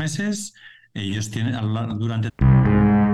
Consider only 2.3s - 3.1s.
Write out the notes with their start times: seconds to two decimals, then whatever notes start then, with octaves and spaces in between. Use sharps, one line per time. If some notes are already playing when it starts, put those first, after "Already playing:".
2.41 C2
2.65 G#2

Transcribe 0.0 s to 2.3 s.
meses, ellos tienen, durante